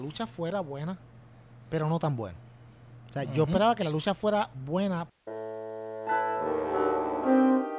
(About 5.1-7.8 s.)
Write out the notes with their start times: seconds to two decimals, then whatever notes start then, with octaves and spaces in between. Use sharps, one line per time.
5.27 A2
6.07 E4 B4 A5
6.37 D#2
6.73 F#3 D4
7.23 D#3 C4 G4